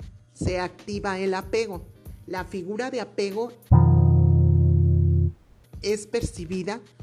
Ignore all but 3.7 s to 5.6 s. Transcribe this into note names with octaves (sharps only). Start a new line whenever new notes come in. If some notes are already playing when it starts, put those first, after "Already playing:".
F2 B2 D#3 F3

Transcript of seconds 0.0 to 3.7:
se activa el apego. La figura de apego